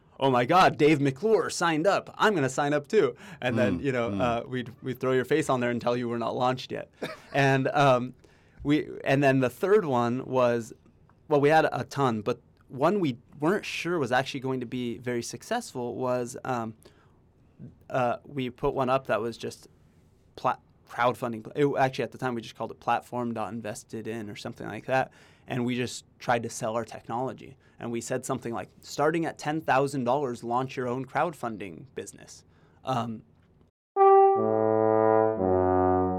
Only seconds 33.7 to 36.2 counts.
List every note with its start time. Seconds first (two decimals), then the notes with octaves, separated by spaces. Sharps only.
33.97 G4
34.37 A2
35.38 F#2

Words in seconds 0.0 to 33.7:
oh my God, Dave McClure signed up. I'm going to sign up too. And then, you know, uh, we'd, we'd throw your face on there and tell you we're not launched yet. and, um, we, and then the third one was, well, we had a ton, but one we weren't sure was actually going to be very successful was um, uh, we put one up that was just plat- crowdfunding. It, actually, at the time, we just called it platform.invested in or something like that. And we just tried to sell our technology. And we said something like, starting at $10,000, launch your own crowdfunding business. Um,